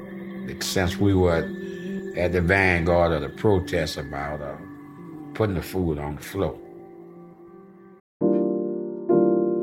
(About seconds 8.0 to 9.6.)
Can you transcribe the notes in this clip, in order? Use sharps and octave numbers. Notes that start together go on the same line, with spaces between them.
E3 G3 A#3 D4 F4
E3 G3 A#3 D4 F4